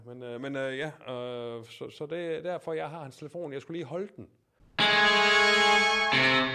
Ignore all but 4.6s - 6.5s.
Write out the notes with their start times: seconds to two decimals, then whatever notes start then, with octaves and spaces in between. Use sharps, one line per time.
4.80 G#3 A3 G#5 C#6
6.13 C3